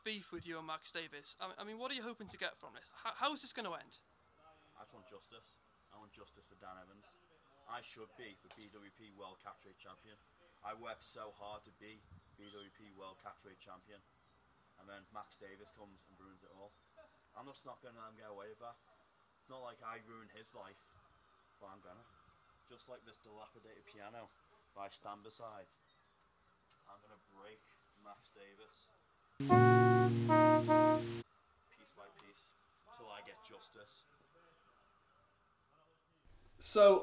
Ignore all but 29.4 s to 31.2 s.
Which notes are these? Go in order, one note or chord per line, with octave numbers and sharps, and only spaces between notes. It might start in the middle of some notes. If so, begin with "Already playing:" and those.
Already playing: C#3
A#2 F#4
D#4
D#4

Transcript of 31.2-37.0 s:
piece by piece till I get justice. So,